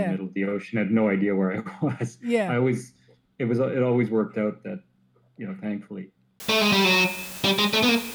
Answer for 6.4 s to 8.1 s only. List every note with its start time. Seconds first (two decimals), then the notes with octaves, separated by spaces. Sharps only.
6.49 A3
6.61 G#3
6.72 G3
6.84 F#3
7.45 G3
7.59 G#3
7.73 A3
7.83 B3
7.89 A#3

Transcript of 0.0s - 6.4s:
in the middle of the ocean. I had no idea where I was. Yeah. I always it was it always worked out that, you know, thankfully